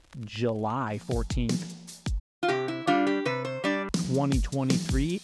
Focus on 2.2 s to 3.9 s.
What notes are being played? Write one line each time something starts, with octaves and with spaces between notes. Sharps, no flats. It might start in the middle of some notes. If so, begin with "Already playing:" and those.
F4
C3 G4
E4
G3 D4 F4
G4
C3 B4
C5
G3 D4 D5